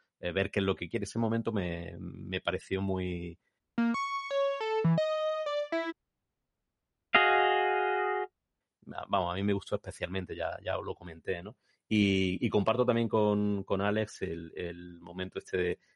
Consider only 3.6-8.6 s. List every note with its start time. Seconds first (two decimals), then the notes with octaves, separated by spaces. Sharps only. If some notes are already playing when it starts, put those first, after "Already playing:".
3.78 A#3
3.94 C#6
4.31 C#5
4.60 A4
4.84 E3
4.98 D#5
5.46 D5
5.72 E4
7.15 F#4 G#4 D#5 F5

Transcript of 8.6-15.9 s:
vamos, a mí me gustó especialmente, ya, ya os lo comenté, ¿no? Y, comparto también con, con Alex el, el, momento este en